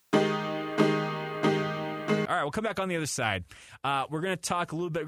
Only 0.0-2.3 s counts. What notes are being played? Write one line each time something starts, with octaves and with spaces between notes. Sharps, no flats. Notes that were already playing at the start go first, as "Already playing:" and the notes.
D#3 G#3 D#4 G4
D#3 G#3 D#4 G4
D#3 G#3 D#4 G4
D#3 G#3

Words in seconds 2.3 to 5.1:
All right, we'll come back on the other side. Uh, we're going to talk a little bit.